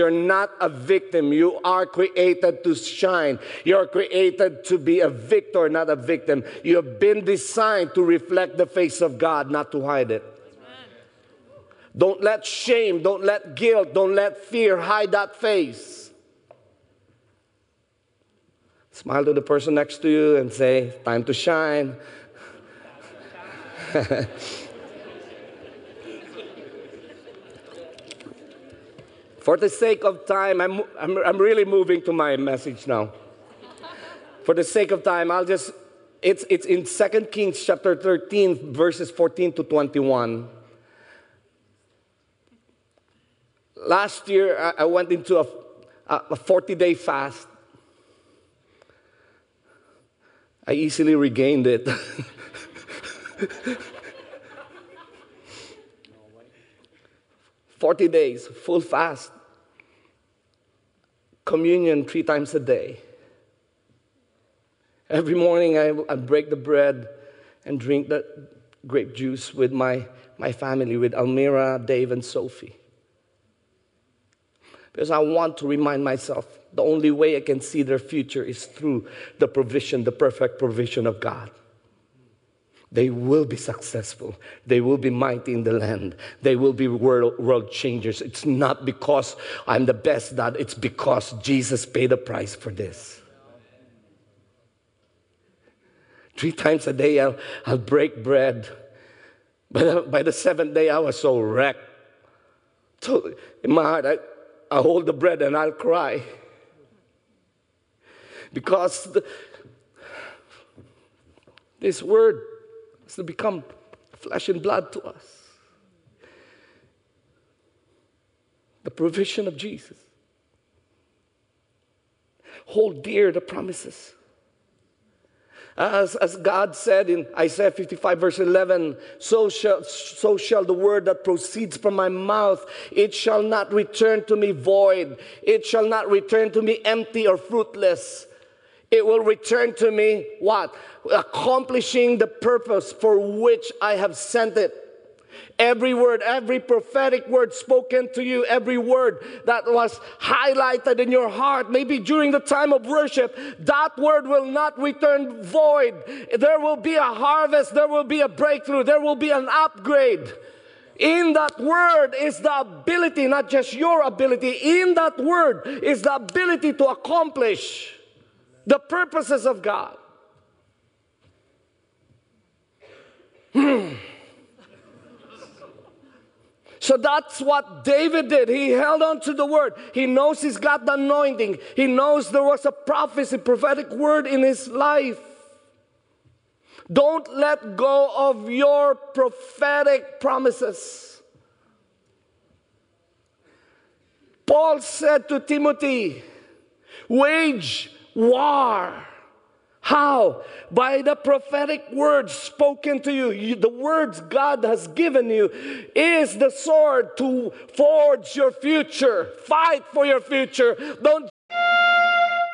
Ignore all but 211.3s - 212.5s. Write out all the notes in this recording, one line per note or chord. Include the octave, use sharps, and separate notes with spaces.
F5